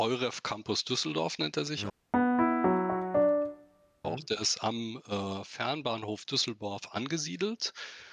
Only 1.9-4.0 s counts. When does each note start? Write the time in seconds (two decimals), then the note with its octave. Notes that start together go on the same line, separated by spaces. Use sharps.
2.14 B3
2.39 E4
2.64 F#3
2.89 F#4
3.14 D4